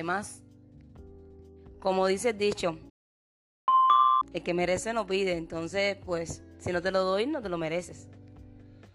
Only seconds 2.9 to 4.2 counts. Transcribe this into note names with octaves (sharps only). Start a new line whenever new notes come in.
C6
D6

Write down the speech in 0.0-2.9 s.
más. Como dice el dicho,